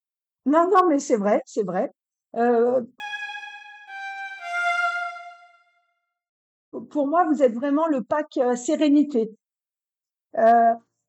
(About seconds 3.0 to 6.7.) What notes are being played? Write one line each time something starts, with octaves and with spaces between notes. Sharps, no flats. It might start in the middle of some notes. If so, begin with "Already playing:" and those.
Already playing: G#5
G5
F5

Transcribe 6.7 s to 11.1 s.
pour moi, vous êtes vraiment le pack euh, sérénité. Euh,